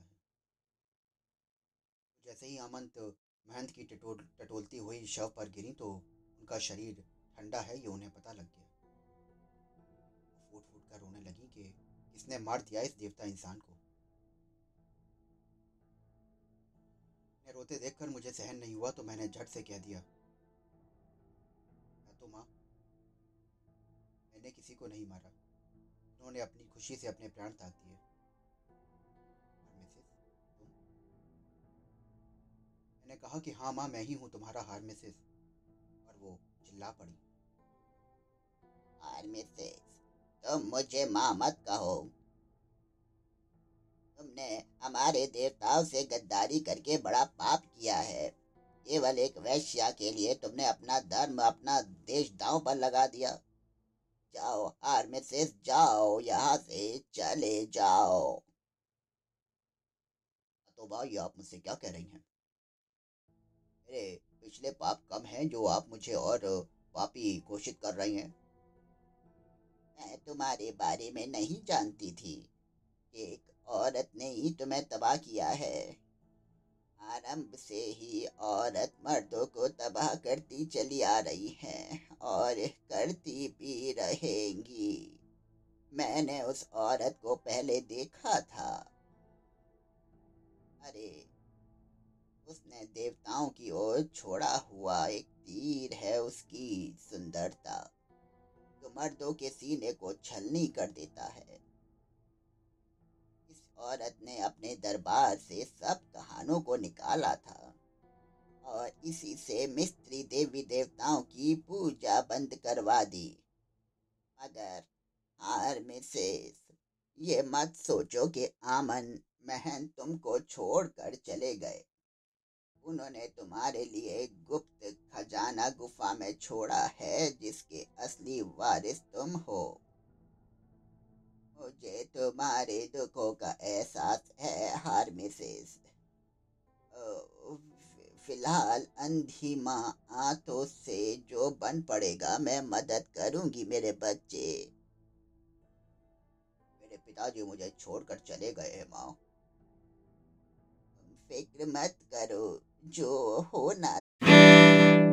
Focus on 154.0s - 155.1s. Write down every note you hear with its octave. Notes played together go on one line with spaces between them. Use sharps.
E3 G3 D4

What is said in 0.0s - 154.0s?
है। जैसे ही अमंत महंत की टटोल, टटोलती हुई शव पर गिरी तो उनका शरीर ठंडा है, ये उन्हें पता लग गया। फूट फूट कर रोने लगी कि किसने मार दिया इस देवता इंसान को। मैं रोते देखकर मुझे सहन नहीं हुआ तो मैंने झट से कह दिया तो माँ, मैंने किसी को नहीं मारा। उन्होंने अपनी खुशी से अपने प्राण ताक दिए। मैंने कहा कि हाँ माँ, मैं ही हूँ तुम्हारा हार, मिसेस। और वो चिल्ला पड़ी। हार, मिसेस, तुम मुझे माँ मत कहो। तुमने हमारे देवताओं से गद्दारी करके बड़ा पाप किया है। केवल एक वैश्या के लिए तुमने अपना धर्म, अपना देश दांव पर लगा दिया। जाओ, हार मिसेस जाओ, यहाँ से चले जाओ। तो भाई, आप मुझसे क्या कह रही हैं? मेरे पिछले पाप कम हैं जो आप मुझे और पापी घोषित कर रही हैं। मैं तुम्हारे बारे में नहीं जानती थी एक औरत ने ही तुम्हें तबाह किया है। आरंभ से ही औरत मर्दों करती चली आ रही है और करती भी रहेंगी। मैंने उस औरत को पहले देखा था। अरे, उसने देवताओं की ओर छोड़ा हुआ एक तीर है उसकी सुंदरता। जो मर्दों के सीने को छलनी कर देता है। इस औरत ने अपने दरबार से सब कहानों को निकाला था। और इसी से मिस्त्री देवी देवताओं की पूजा बंद करवा दी। मगर हार मिसेस ये मत सोचो कि आमन महन तुमको छोड़कर चले गए। उन्होंने तुम्हारे लिए गुप्त खजाना गुफा में छोड़ा है, जिसके असली वारिस तुम हो। मुझे तुम्हारे दुखों का एहसास है, हार मिसेस फ़िलहाल अंधी माँ आंतों से जो बन पड़ेगा, मैं मदद करूँगी मेरे बच्चे। मेरे पिताजी मुझे छोड़कर चले गए हैं, माँ। फ़िक्र मत करो, जो होना